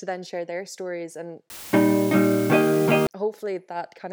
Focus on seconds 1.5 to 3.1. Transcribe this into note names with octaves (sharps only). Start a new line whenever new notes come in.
A#2 G3 D#4
A#2 G3 D#4
D#3 A#3 G4 D#5
D#3 A#3 G4 D#5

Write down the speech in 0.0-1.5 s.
then share their stories, and